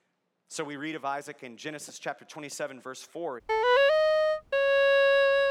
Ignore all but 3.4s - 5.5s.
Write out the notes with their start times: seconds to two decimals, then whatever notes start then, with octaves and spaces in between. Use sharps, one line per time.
3.49 A4
3.63 B4
3.77 C#5
3.89 D#5
4.53 C#5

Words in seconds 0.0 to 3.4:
so we read of Isaac in Genesis chapter 27, verse 4.